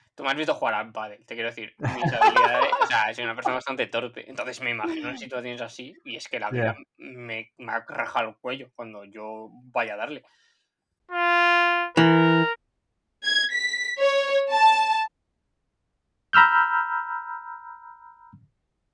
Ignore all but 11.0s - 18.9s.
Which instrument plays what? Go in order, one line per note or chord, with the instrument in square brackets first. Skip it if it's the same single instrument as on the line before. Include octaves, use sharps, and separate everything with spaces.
[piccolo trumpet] F4
[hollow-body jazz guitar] E3 [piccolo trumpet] A#4
[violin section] G#6
B6
C#5
A5
[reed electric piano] A#5 B5 E6 F6 G6